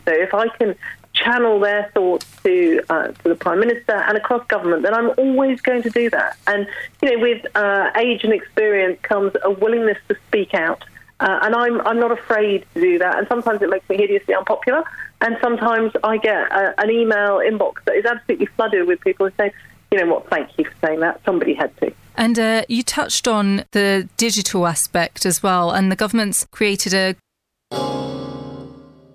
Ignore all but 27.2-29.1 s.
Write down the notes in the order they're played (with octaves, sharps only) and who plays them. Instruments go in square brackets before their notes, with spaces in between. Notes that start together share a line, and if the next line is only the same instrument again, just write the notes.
[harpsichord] A#1 D#2 C#3 G#3 C4 G#5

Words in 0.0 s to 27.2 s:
So if I can channel their thoughts to uh, to the prime minister and across government, then I'm always going to do that. And you know, with uh, age and experience comes a willingness to speak out, uh, and I'm I'm not afraid to do that. And sometimes it makes me hideously unpopular, and sometimes I get a, an email inbox that is absolutely flooded with people who say, you know what, thank you for saying that. Somebody had to. And uh, you touched on the digital aspect as well, and the government's created a